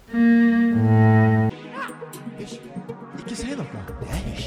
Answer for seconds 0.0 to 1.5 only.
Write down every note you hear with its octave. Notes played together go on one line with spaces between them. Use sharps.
A#3
A2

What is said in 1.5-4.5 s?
Ikke si noe.